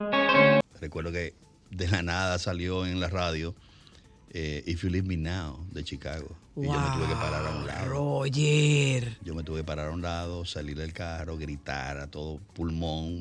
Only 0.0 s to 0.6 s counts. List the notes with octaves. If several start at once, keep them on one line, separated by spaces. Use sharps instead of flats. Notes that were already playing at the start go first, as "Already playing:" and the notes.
Already playing: G#3
C#4 C#5
C5
D2 C#4 C#5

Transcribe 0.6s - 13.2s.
recuerdo que de la nada salió en la radio eh, If You Leave Me Now de Chicago. Y yo me tuve que parar a un lado. Roger. Yo me tuve que parar a un lado, salir del carro, gritar a todo pulmón